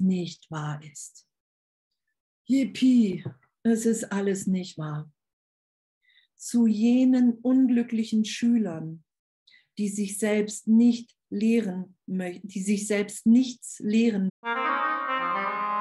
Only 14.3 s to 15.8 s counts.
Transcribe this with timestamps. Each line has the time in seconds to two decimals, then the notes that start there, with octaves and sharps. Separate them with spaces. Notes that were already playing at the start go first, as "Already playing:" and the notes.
14.45 A#3
14.55 C4
14.64 D#4
14.68 C#4
14.82 D#4
15.07 C4
15.20 F3
15.34 G3
15.46 G#3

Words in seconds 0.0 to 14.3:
nicht wahr ist. Yippie, es ist alles nicht wahr. Zu jenen unglücklichen Schülern, die sich selbst nicht lehren, die sich selbst nichts lehren